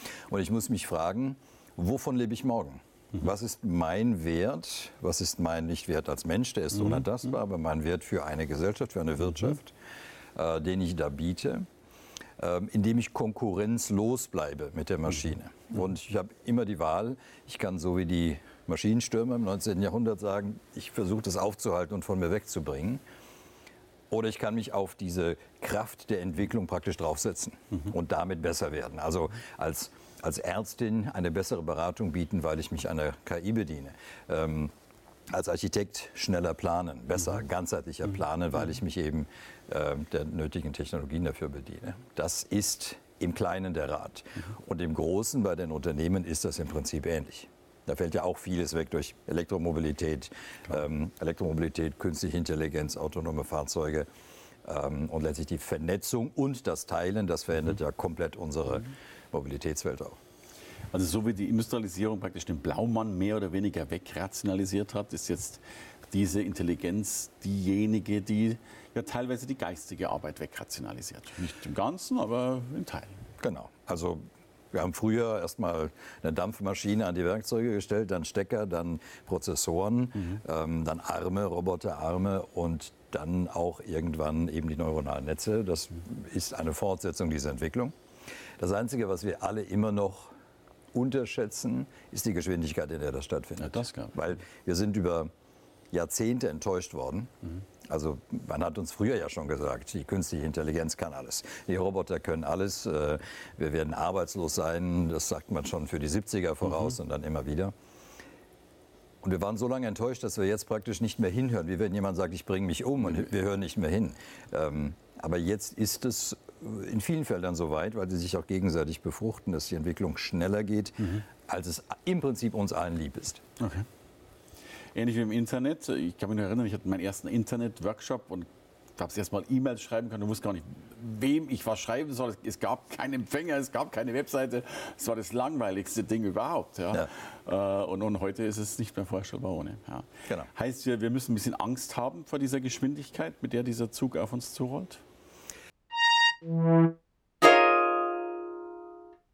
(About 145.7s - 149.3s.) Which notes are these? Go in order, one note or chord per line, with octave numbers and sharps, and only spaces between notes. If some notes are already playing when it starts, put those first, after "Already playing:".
A#5
E3
D#4 F4 G#4 A#4 C#5 D#5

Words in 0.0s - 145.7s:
Und ich muss mich fragen, wovon lebe ich morgen? Mhm. Was ist mein Wert? Was ist mein Nicht-Wert als Mensch? Der ist mhm. unantastbar, aber mein Wert für eine Gesellschaft, für eine Wirtschaft, mhm. äh, den ich da biete indem ich konkurrenzlos bleibe mit der Maschine. Mhm. Und ich habe immer die Wahl, ich kann so wie die Maschinenstürmer im 19. Jahrhundert sagen, ich versuche das aufzuhalten und von mir wegzubringen. Oder ich kann mich auf diese Kraft der Entwicklung praktisch draufsetzen mhm. und damit besser werden. Also als, als Ärztin eine bessere Beratung bieten, weil ich mich einer KI bediene. Ähm, als Architekt schneller planen, besser, mhm. ganzheitlicher mhm. planen, weil ich mich eben äh, der nötigen Technologien dafür bediene. Das ist im Kleinen der Rat. Mhm. Und im Großen bei den Unternehmen ist das im Prinzip ähnlich. Da fällt ja auch vieles weg durch Elektromobilität, ähm, Elektromobilität, künstliche Intelligenz, autonome Fahrzeuge ähm, und letztlich die Vernetzung und das Teilen, das verändert mhm. ja komplett unsere mhm. Mobilitätswelt auch. Also so wie die Industrialisierung praktisch den Blaumann mehr oder weniger wegrationalisiert hat, ist jetzt diese Intelligenz diejenige, die ja teilweise die geistige Arbeit wegrationalisiert. Nicht im Ganzen, aber in Teilen. Genau. Also wir haben früher erstmal eine Dampfmaschine an die Werkzeuge gestellt, dann Stecker, dann Prozessoren, mhm. ähm, dann Arme, Roboterarme und dann auch irgendwann eben die neuronalen Netze. Das ist eine Fortsetzung dieser Entwicklung. Das Einzige, was wir alle immer noch unterschätzen, ist die Geschwindigkeit, in der das stattfindet. Ja, das. Weil wir sind über Jahrzehnte enttäuscht worden. Mhm. Also man hat uns früher ja schon gesagt, die künstliche Intelligenz kann alles. Die Roboter können alles. Äh, wir werden arbeitslos sein. Das sagt man schon für die 70er voraus mhm. und dann immer wieder. Und wir waren so lange enttäuscht, dass wir jetzt praktisch nicht mehr hinhören. Wie wenn jemand sagt, ich bringe mich um und wir hören nicht mehr hin. Ähm, aber jetzt ist es in vielen Feldern so weit, weil sie sich auch gegenseitig befruchten, dass die Entwicklung schneller geht, mhm. als es im Prinzip uns allen lieb ist. Okay. Ähnlich wie im Internet. Ich kann mich noch erinnern, ich hatte meinen ersten Internet-Workshop und habe es erst mal E-Mails schreiben können. Du wusste gar nicht, wem ich was schreiben soll. Es gab keinen Empfänger, es gab keine Webseite. Es war das langweiligste Ding überhaupt. Ja. ja. Äh, und, und, heute ist es nicht mehr vorstellbar ohne. Ja. Genau. Heißt, wir, wir müssen ein bisschen Angst haben vor dieser Geschwindigkeit, mit der dieser Zug auf uns zurollt?